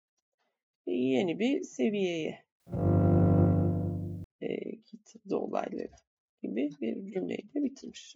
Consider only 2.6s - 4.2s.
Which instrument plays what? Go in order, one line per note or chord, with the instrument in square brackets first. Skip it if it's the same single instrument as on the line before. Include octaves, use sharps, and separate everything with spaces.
[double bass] G1 F2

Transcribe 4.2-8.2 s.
e, getirdi olayları gibi bir cümleyle bitirmiş.